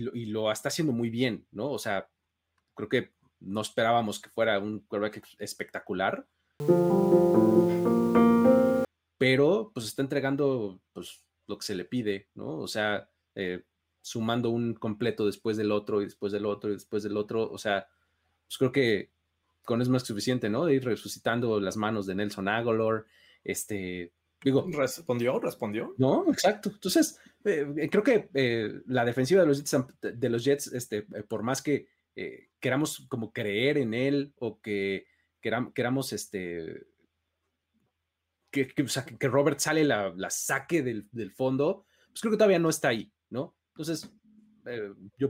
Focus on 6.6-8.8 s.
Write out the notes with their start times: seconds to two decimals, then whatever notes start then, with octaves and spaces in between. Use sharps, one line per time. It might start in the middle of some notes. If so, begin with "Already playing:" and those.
Already playing: D3
6.68 F3
6.90 G3
7.12 F3
7.34 A2
7.56 F3
7.85 A#3
8.15 A#3
8.45 C4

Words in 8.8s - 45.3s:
pero pues está entregando pues lo que se le pide, ¿no? O sea, eh, sumando un completo después del otro y después del otro y después del otro, o sea, pues creo que con es más que suficiente, ¿no? De ir resucitando las manos de Nelson Aguilar, este, Digo, ¿Respondió? ¿Respondió? No, exacto. Entonces, eh, eh, creo que eh, la defensiva de los Jets, de los Jets este, por más que queramos como creer en él o que queramos, este, que, Robert sale la, saque del, fondo, pues creo que todavía no está ahí, ¿no? Entonces, yo